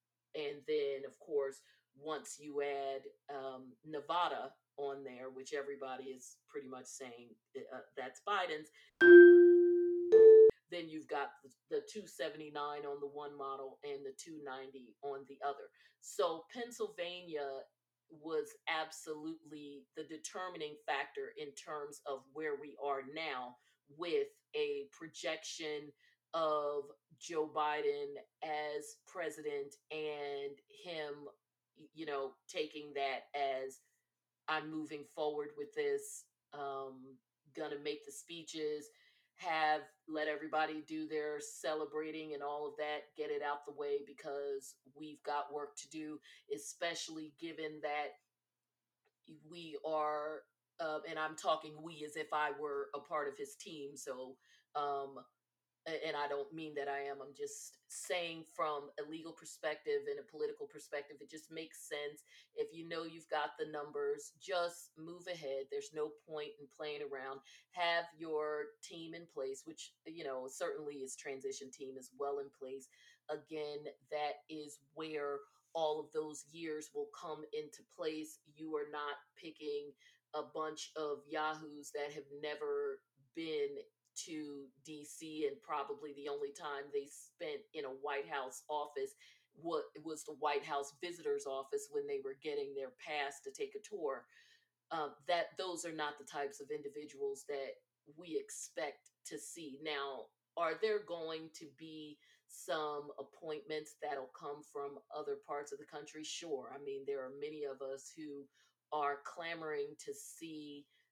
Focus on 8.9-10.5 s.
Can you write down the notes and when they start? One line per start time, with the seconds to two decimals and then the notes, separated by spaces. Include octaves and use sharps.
9.01 F4 G6
10.12 A4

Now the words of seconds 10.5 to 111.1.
then you've got the, the 279 on the one model and the 290 on the other. So Pennsylvania was absolutely the determining factor in terms of where we are now with a projection of Joe Biden as president and him, you know, taking that as I'm moving forward with this. Um, gonna make the speeches, have let everybody do their celebrating and all of that, get it out the way because we've got work to do, especially given that we are. Uh, and I'm talking we as if I were a part of his team. So um, and I don't mean that I am. I'm just saying from a legal perspective and a political perspective, it just makes sense. If you know you've got the numbers, just move ahead. There's no point in playing around. Have your team in place, which, you know, certainly is transition team is well in place. Again, that is where all of those years will come into place. You are not picking a bunch of yahoos that have never been to DC, and probably the only time they spent in a White House office what was the White House visitors office when they were getting their pass to take a tour. Um, that those are not the types of individuals that we expect to see. Now, are there going to be some appointments that'll come from other parts of the country? Sure. I mean, there are many of us who are clamoring to see